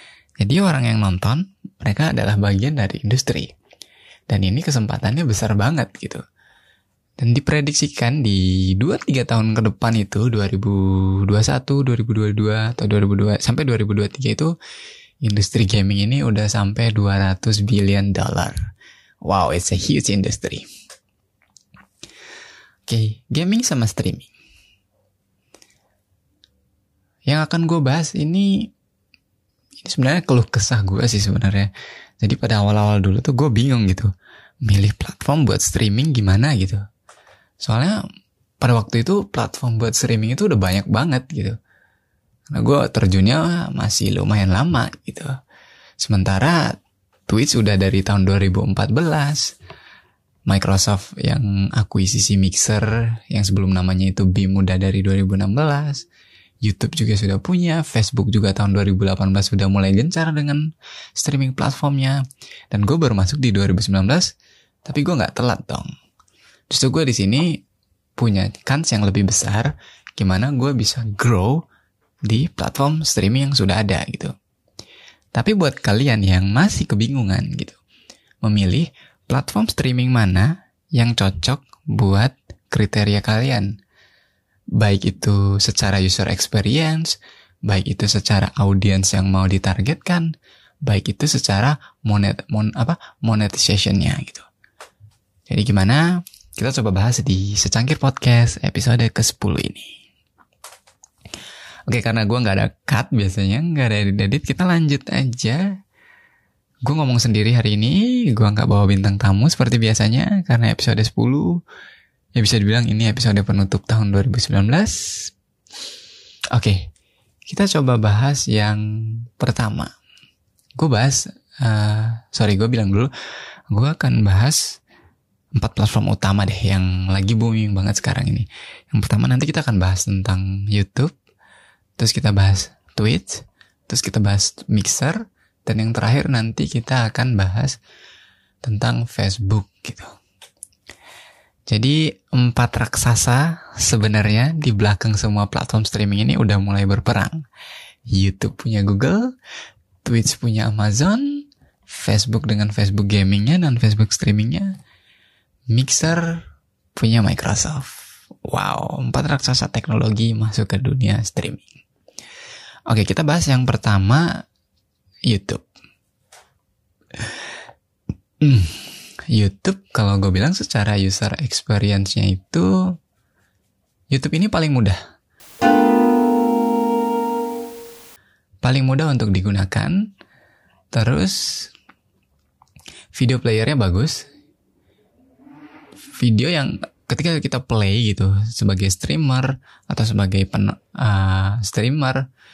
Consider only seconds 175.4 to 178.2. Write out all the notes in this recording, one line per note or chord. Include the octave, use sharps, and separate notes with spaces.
A3 B3 D4 F4 A#4 F5 G5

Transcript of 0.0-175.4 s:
Jadi orang yang nonton, mereka adalah bagian dari industri. Dan ini kesempatannya besar banget gitu. Dan diprediksikan di 2-3 tahun ke depan itu 2021, 2022 atau 2002 sampai 2023 itu industri gaming ini udah sampai 200 billion dollar. Wow, it's a huge industry. Oke, okay, gaming sama streaming. Yang akan gue bahas ini ini sebenarnya keluh kesah gue sih sebenarnya. Jadi pada awal-awal dulu tuh gue bingung gitu, milih platform buat streaming gimana gitu. Soalnya pada waktu itu platform buat streaming itu udah banyak banget gitu. Karena gue terjunnya masih lumayan lama gitu. Sementara Twitch udah dari tahun 2014. Microsoft yang akuisisi Mixer yang sebelum namanya itu Beam udah dari 2016. YouTube juga sudah punya, Facebook juga tahun 2018 sudah mulai gencar dengan streaming platformnya. Dan gue baru masuk di 2019, tapi gue nggak telat dong. Justru gue di sini punya kans yang lebih besar, gimana gue bisa grow di platform streaming yang sudah ada gitu. Tapi buat kalian yang masih kebingungan gitu, memilih platform streaming mana yang cocok buat kriteria kalian baik itu secara user experience, baik itu secara audiens yang mau ditargetkan, baik itu secara monet mon apa monetizationnya gitu. Jadi gimana? Kita coba bahas di secangkir podcast episode ke-10 ini. Oke, karena gue nggak ada cut biasanya, nggak ada edit, kita lanjut aja. Gue ngomong sendiri hari ini, gue nggak bawa bintang tamu seperti biasanya, karena episode 10 Ya bisa dibilang ini episode penutup tahun 2019. Oke, kita coba bahas yang pertama. Gue bahas, uh, sorry gue bilang dulu, gue akan bahas empat platform utama deh yang lagi booming banget sekarang ini. Yang pertama nanti kita akan bahas tentang YouTube, terus kita bahas Twitch, terus kita bahas Mixer, dan yang terakhir nanti kita akan bahas tentang Facebook gitu. Jadi empat raksasa sebenarnya di belakang semua platform streaming ini udah mulai berperang. YouTube punya Google, Twitch punya Amazon, Facebook dengan Facebook gamingnya dan Facebook streamingnya, Mixer punya Microsoft. Wow, empat raksasa teknologi masuk ke dunia streaming. Oke, kita bahas yang pertama YouTube. Hmm YouTube kalau gue bilang secara user experience-nya itu YouTube ini paling mudah.